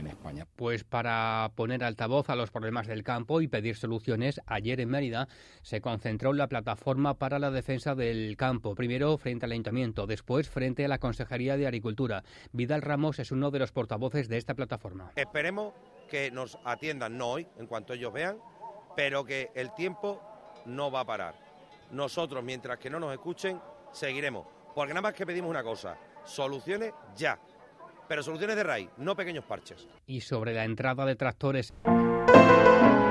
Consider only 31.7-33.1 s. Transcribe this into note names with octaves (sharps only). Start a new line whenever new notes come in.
A#2 F3 A#3
B4
A2 F3 A3 C4 E4 C5
B4
B4
B2 G#3 C#4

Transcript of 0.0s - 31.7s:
en España. Pues para poner altavoz a los problemas del campo y pedir soluciones, ayer en Mérida se concentró la plataforma para la defensa del campo, primero frente al ayuntamiento, después frente a la Consejería de Agricultura. Vidal Ramos es uno de los portavoces de esta plataforma. Esperemos que nos atiendan, no hoy, en cuanto ellos vean, pero que el tiempo no va a parar. Nosotros, mientras que no nos escuchen, seguiremos. Porque nada más que pedimos una cosa, soluciones ya pero soluciones de raíz, no pequeños parches. Y sobre la entrada de tractores